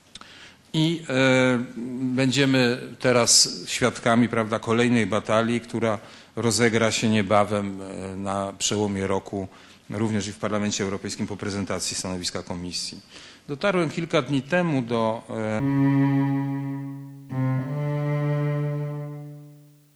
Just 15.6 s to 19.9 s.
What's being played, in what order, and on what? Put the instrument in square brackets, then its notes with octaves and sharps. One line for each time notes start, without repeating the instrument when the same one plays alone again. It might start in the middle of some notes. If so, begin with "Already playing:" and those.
Already playing: [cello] C#3
C3
D3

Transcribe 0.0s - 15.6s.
I e, będziemy teraz świadkami prawda, kolejnej batalii, która rozegra się niebawem e, na przełomie roku, również i w Parlamencie Europejskim po prezentacji stanowiska Komisji. Dotarłem kilka dni temu do e,